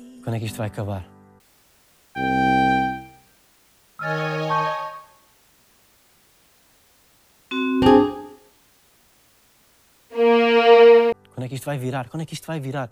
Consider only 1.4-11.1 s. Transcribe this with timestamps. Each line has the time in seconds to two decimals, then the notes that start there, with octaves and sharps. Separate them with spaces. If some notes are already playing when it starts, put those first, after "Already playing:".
2.17 C2 G5
3.99 D#3 C#5 D#5 G#5 E6 F6 A6
4.49 A5 C#6 G6
7.51 C4 F#4
7.82 C4 D4 G#4 A5
10.16 A#3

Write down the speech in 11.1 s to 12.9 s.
Quando é que isto vai virar? Quando é que isto vai virar?